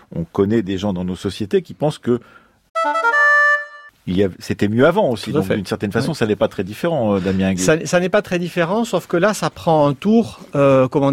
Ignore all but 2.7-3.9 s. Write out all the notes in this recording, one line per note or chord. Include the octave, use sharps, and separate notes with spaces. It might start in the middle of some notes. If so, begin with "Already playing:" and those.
E5
D4
E5
A#4
D5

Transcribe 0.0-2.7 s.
on connaît des gens dans nos sociétés qui pensent que